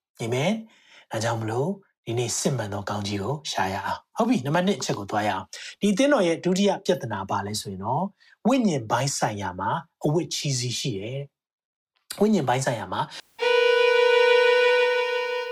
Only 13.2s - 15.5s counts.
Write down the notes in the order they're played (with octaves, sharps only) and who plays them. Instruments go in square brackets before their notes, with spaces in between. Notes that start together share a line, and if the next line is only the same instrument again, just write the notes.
[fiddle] A#4 B4